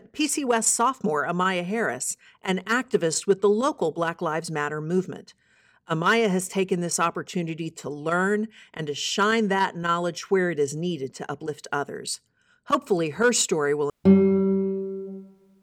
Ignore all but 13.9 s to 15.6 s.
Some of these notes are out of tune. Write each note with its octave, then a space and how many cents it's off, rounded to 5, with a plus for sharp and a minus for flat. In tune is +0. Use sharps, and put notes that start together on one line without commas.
G3 -25